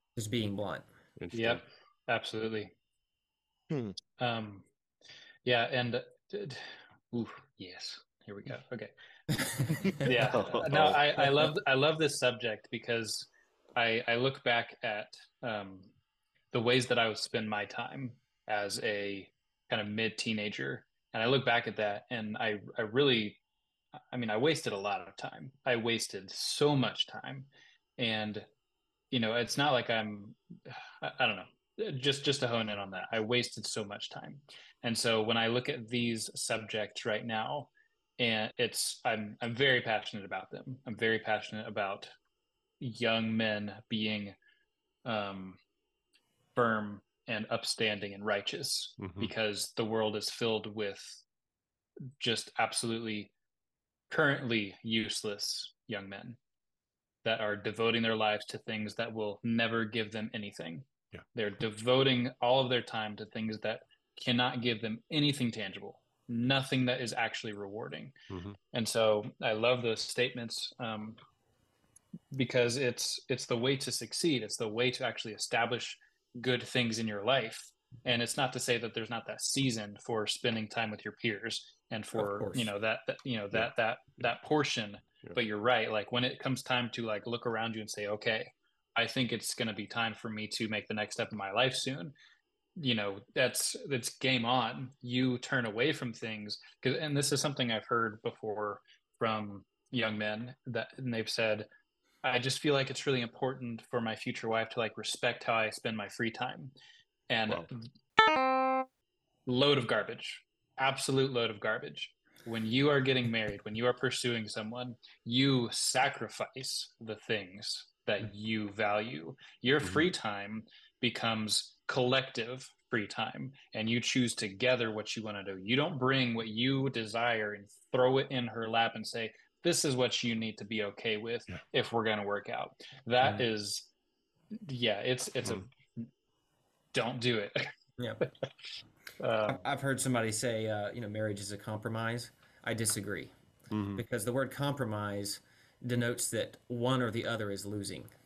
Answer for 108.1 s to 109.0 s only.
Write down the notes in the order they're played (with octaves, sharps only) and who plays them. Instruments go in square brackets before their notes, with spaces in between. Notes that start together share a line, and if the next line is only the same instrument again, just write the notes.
[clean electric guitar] A4
D#4
C4